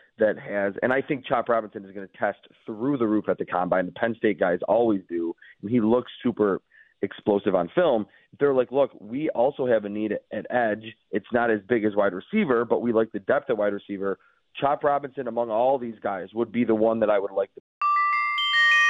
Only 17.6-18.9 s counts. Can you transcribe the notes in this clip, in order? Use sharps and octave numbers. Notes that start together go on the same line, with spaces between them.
D6
B6
C7
G7
A#6
D#7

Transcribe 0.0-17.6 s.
that has, and I think Chop Robinson is going to test through the roof at the combine. The Penn State guys always do, and he looks super explosive on film. They're like, look, we also have a need at edge. It's not as big as wide receiver, but we like the depth at wide receiver. Chop Robinson, among all these guys, would be the one that I would like the